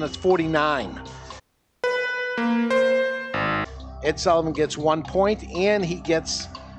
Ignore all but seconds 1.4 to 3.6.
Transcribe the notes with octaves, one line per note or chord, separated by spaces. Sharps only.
B4
A#3
C5
G#1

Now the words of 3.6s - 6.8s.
Ed Sullivan gets one point, and he gets